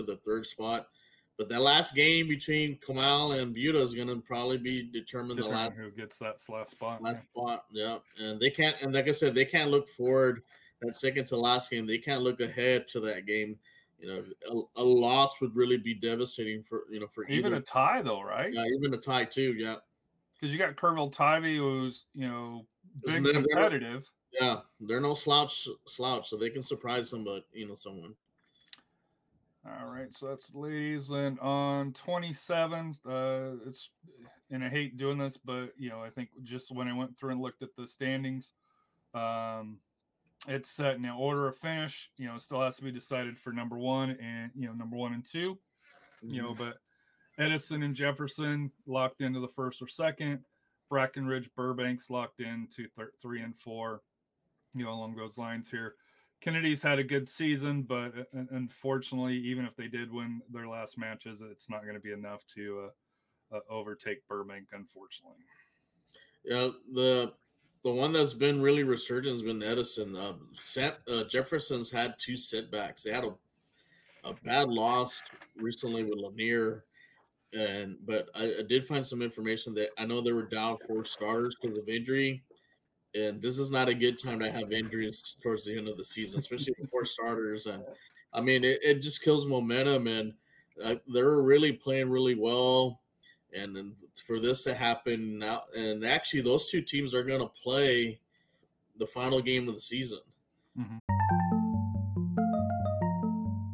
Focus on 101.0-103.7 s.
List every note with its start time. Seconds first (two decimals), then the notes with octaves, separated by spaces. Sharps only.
101.09 G2 A#5
101.20 A5
101.29 F3 G5
101.40 A5
101.52 A3
101.74 G2
101.95 G2
102.17 F3
102.37 A3 F5
102.53 D#5
102.59 G2
102.70 F5
102.80 G2
102.85 D#5
103.01 F3 A#5
103.23 A3
103.45 G2